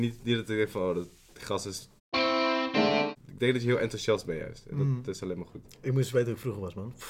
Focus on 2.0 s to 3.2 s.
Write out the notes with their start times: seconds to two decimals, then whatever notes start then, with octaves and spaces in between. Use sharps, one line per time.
2.14 C4 E4 C#6
2.75 D3 D#3 G#3 A3 C4 E5